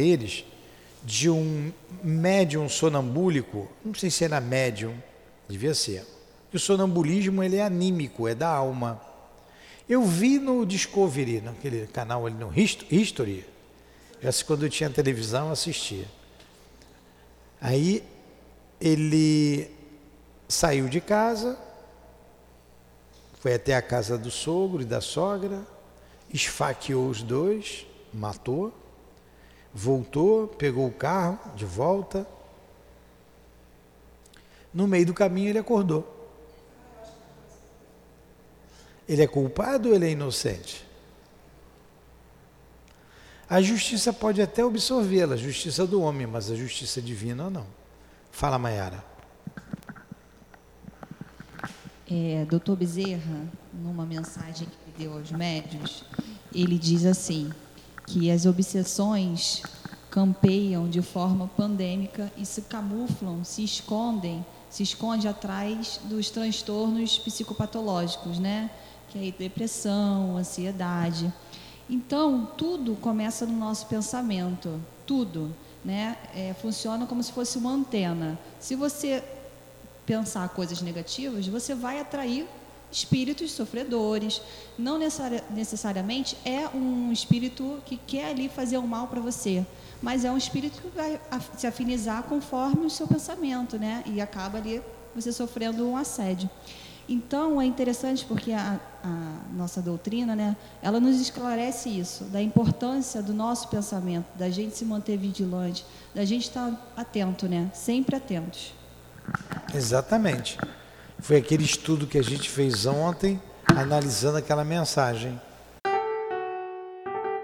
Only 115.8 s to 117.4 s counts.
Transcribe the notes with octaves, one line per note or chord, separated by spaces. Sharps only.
G4
A4
F#4
G4
A4
G4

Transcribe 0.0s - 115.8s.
eles, de um médium sonambúlico, não sei se era médium, devia ser. O sonambulismo ele é anímico, é da alma. Eu vi no Discovery, naquele canal ali no History, se quando eu tinha televisão eu assistia. Aí ele saiu de casa, foi até a casa do sogro e da sogra, esfaqueou os dois, matou, voltou, pegou o carro de volta. No meio do caminho ele acordou. Ele é culpado ou ele é inocente? A justiça pode até absorvê-la, a justiça do homem, mas a justiça divina não. Fala, Mayara. É, Doutor Bezerra, numa mensagem que ele deu aos médios, ele diz assim, que as obsessões campeiam de forma pandêmica e se camuflam, se escondem, se esconde atrás dos transtornos psicopatológicos, né? Que é depressão, ansiedade. Então, tudo começa no nosso pensamento, tudo. Né? É, funciona como se fosse uma antena. Se você pensar coisas negativas, você vai atrair espíritos sofredores. Não necessariamente é um espírito que quer ali fazer o mal para você, mas é um espírito que vai se afinizar conforme o seu pensamento, né? E acaba ali você sofrendo um assédio. Então é interessante porque a, a, nossa doutrina, né, ela nos esclarece isso, da importância do nosso pensamento, da gente se manter vigilante, da gente estar atento, né, sempre atentos. Exatamente. Foi aquele estudo que a gente fez ontem, analisando aquela mensagem.